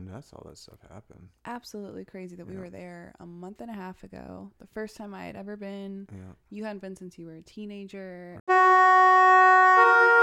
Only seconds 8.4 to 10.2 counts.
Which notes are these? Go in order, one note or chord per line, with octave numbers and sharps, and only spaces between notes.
F#4
A#4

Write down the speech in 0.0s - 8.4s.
of nuts. All that stuff happened. Absolutely crazy that we Yeah. were there a month and a half ago. The first time I had ever been. Yeah, You hadn't been since you were a teenager.